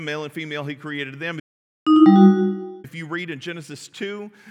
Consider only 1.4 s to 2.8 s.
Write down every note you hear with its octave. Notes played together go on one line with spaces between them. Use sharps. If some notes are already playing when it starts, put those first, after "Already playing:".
D#4
E4
G3
F#4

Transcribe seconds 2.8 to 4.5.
If you read in Genesis 2,